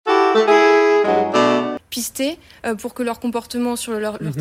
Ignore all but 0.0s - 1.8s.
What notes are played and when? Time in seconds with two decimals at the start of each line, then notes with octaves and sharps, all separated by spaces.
0.07 E4 F#4 G4 A4
0.35 A3
0.48 E4 G#4
1.05 G2 F#3 G#3
1.33 B2 A3 D4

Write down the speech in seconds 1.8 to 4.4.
pistés, euh, pour que leur comportement sur leur, leur Mhm.